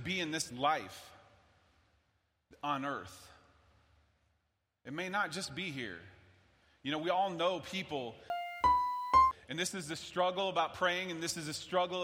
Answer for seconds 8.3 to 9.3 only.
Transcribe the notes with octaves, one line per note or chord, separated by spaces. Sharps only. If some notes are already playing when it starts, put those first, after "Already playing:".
Already playing: F5
B5
C6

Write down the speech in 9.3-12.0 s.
and this is the struggle about praying, and this is a struggle